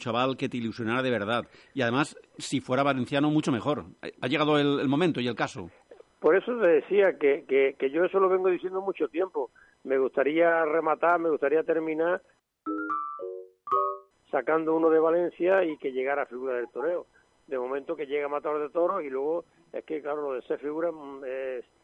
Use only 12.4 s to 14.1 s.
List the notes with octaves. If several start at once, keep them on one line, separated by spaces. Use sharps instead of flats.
D#4 G#4 B4 E6
F6
D6 E6
F#4 A#4 C#5
D6
G4 B4 D5 C#6 D#6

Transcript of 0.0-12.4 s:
chaval que te ilusionara de verdad. Y además, si fuera valenciano, mucho mejor. Ha llegado el, momento y el caso. Por eso te decía que, que, yo eso lo vengo diciendo mucho tiempo. Me gustaría rematar, me gustaría terminar